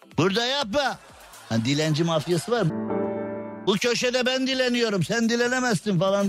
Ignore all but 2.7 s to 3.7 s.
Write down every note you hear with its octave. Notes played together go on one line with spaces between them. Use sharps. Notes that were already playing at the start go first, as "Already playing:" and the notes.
Already playing: A2 G3 D4
G3 D4 A4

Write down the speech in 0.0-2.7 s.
Burada yapma. Hani dilenci mafyası var.